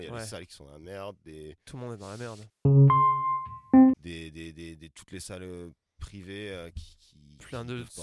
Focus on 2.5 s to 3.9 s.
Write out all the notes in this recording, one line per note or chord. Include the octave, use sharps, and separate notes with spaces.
C#3
C6
C4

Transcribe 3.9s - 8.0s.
des, des, des- des- toutes les salles euh, privées euh, qui, qui, Plein de- pas